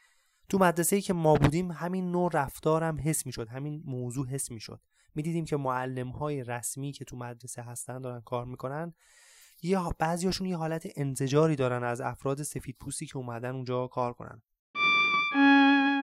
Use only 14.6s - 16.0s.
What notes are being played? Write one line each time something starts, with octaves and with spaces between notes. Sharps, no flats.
D6
C#4 G#5